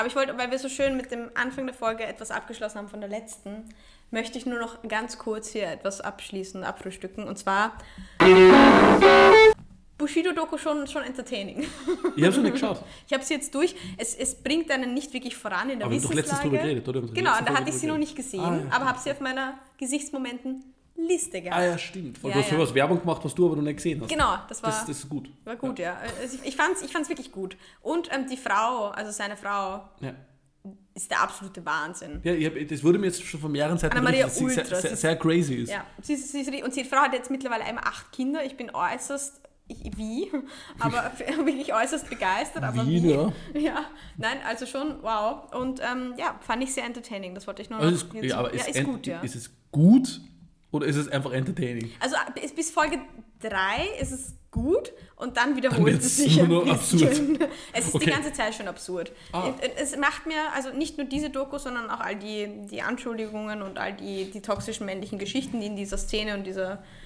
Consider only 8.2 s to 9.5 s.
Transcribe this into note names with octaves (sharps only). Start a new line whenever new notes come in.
E3 F#3
F#3
A#2 C#4
C#2 G2
G4 C#5
A4